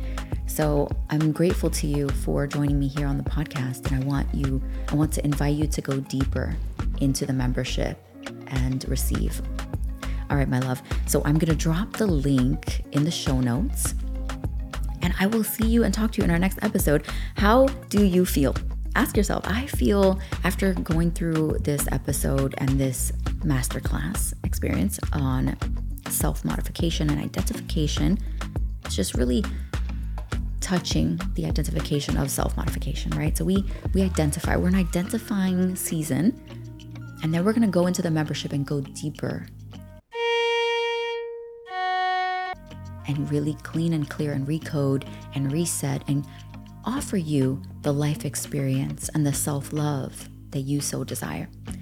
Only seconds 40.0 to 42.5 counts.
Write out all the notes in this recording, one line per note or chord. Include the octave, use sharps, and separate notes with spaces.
A#4
F#4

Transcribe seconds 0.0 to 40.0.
So I'm grateful to you for joining me here on the podcast. And I want you, I want to invite you to go deeper into the membership and receive. All right, my love. So I'm going to drop the link in the show notes. And I will see you and talk to you in our next episode. How do you feel? Ask yourself. I feel after going through this episode and this masterclass experience on self modification and identification, it's just really touching the identification of self modification, right? So we we identify. We're in identifying season, and then we're gonna go into the membership and go deeper,